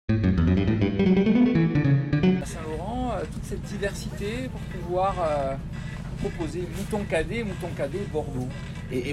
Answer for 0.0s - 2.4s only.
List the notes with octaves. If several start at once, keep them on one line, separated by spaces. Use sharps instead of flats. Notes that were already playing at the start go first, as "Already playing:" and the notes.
A2
F#2
E2
F#2
G2
A2
G2
G3
F#3
G3
A3
B3
A3
E3
D3
C#3
D3
F#3